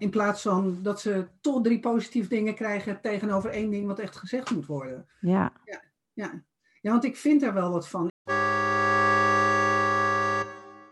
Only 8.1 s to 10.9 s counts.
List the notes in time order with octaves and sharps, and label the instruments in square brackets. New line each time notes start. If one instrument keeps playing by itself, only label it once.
[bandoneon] G#2 G4 C#5